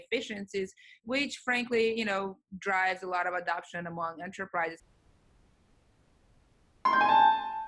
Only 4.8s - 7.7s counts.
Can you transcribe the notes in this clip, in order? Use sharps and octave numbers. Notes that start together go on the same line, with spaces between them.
C6
G6
G#5
A5